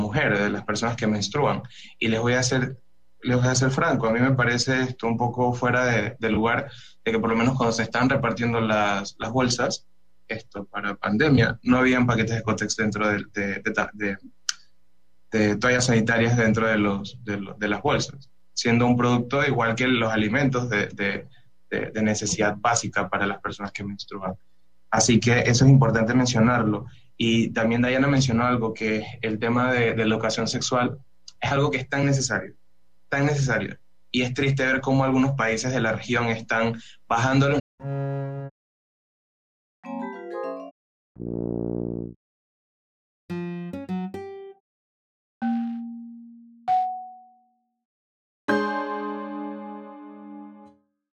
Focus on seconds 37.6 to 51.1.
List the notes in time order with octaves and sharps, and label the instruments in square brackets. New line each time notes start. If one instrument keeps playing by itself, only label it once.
[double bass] C#3
[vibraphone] F#3 A#3 C4 C#5 G#5 A#5
G3 G4 A5 B5
F4 B4 F5
G#4 A#4 C5 G#5 C6 D#6
F#3 C#4 E5 C6
D5 F5
[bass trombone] A#1
[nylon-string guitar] F3
C#4
F#3
G4
[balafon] A#3
F#5
[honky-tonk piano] G#3 D4 G#4 C#5 C6 G6